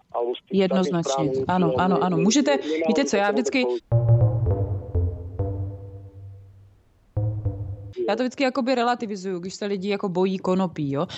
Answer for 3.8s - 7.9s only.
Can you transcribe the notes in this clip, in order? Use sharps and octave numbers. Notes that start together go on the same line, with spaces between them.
A#2
A#2
G#2
F2
G2
F2
G2
G#2
G2